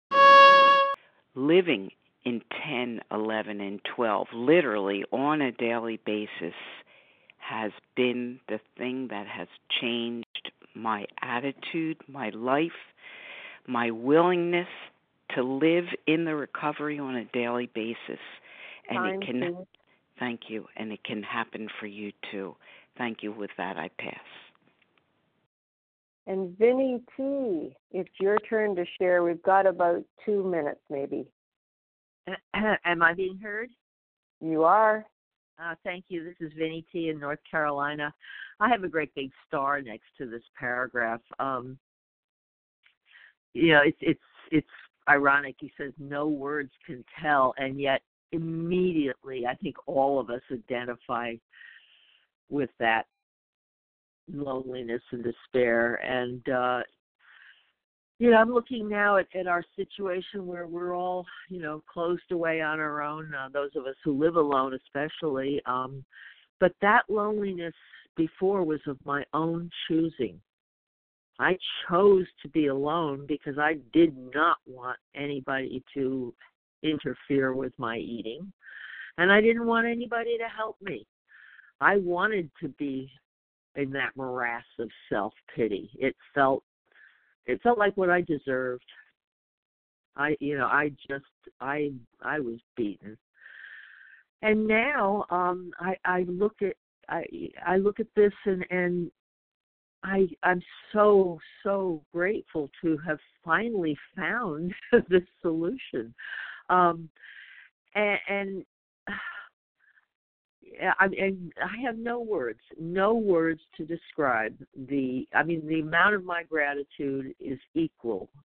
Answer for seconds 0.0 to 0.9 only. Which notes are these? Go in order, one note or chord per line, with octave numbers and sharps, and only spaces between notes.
C#5